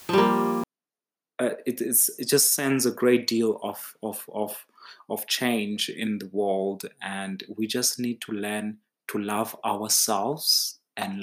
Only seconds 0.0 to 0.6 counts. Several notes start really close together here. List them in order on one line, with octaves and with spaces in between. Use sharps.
F3 G3 A#3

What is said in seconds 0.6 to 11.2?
uh, it, it just sends a great deal of, of, of, of change in the world and we just need to learn to love ourselves and